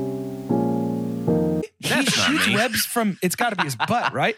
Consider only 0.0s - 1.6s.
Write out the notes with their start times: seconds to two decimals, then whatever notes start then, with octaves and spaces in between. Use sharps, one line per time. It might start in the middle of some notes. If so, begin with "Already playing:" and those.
Already playing: C3 G3 C#4
0.49 A#2 F3 G#3 C#4
1.27 F2 D#3 A#3 D#4